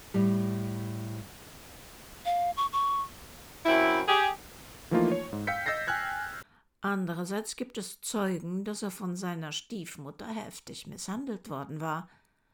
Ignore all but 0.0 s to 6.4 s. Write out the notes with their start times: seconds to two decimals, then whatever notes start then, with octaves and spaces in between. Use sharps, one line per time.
0.14 A2 G3
2.25 F5
2.57 C#6
2.73 C#6
3.66 F#2 C4 E4
4.08 G4 G#4
4.91 E3 F3 A3 A#3 D#4 F4
5.12 C#5
5.33 G#2
5.47 F5 G5 E6 G6 B6 C#7
5.66 D#5 E6 G6 A6 A#6 C7
5.87 G5 G#5 F6 F#6 G#6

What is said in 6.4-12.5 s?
Andererseits gibt es Zeugen, dass er von seiner Stiefmutter heftig misshandelt worden war,